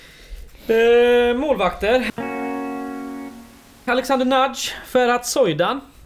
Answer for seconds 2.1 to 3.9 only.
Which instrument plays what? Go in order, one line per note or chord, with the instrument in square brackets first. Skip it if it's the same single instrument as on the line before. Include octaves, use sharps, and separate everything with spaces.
[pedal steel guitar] A#3 C#4 F#4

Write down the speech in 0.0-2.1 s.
eh, målvakter.